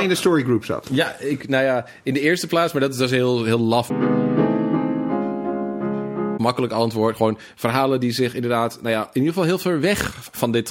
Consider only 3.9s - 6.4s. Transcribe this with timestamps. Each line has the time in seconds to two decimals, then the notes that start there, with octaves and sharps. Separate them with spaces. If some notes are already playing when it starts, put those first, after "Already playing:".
Already playing: C3 D#3 G#3 B3
4.01 C3 D#3 G#3 B3
4.37 E3 A3 C4 D#4
4.73 E3 A3 C4 D#4
5.09 G#3 C#4 F4
5.44 G#3 C#4 F4
5.80 C#3 F3 G#3
6.16 C#3 F3 G#3